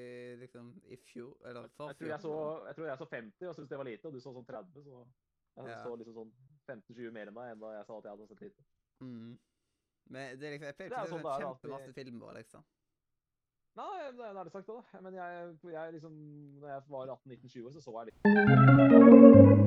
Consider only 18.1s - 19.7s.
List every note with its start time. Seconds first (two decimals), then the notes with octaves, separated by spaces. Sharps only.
18.25 G#3 A5
18.36 G5
18.47 C3 F5
18.57 E5
18.68 C#4 F5
18.79 E5
18.90 A#3 D#5
19.01 C#5
19.12 C#4 C5
19.23 C#5
19.33 G#2 C5
19.44 B4